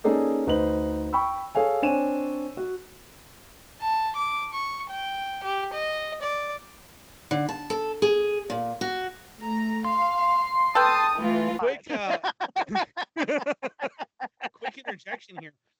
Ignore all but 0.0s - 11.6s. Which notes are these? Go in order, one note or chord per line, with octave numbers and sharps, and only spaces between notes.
A#3 C#4 D#4 G#4 A4 D5
D2 D#4 B4 C5 F#7
G5 B5 C#6 E6
G#4 A4 C#5 F5 G#5
C4 D4 C#5 G#5 D#7 E7
F#4
A5
D6
C#6
G5
G4
D#5
D5
D3
A5
A4
G#4
A#2
F#4
A3 A#5
F5 C6
A4 B4 G5 A5 D#6
E3 A3 F4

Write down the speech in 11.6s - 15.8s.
quick uh, quick interjection here